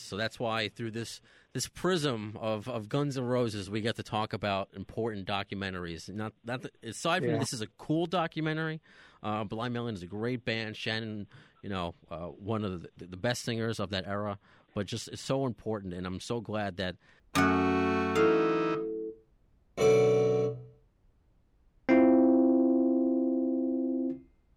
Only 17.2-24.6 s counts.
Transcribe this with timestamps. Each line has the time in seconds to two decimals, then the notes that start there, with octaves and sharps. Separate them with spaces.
17.35 F#2 A3 F#4 F#5
18.15 E3 D#4 E4 A4 F5
19.78 F#2 B2 D3 D6
21.89 C4 E4 F4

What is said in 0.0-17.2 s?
is. So that's why through this this prism of, of Guns N' Roses, we get to talk about important documentaries. Not not the, aside from Yeah. this is a cool documentary. Uh, Blind Melon is a great band. Shannon, you know, uh, one of the, the best singers of that era, but just it's so important. And I'm so glad that